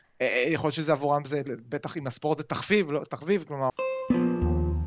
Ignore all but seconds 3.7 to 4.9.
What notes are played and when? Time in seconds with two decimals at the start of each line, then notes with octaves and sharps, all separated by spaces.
3.79 C5
4.10 A#2 F3 B3
4.42 D#2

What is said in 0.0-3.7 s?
אה, אה, יכול להיות שזה עבורם, זה, בטח אם הספורט זה תחביב, לא, תחביב, כלומר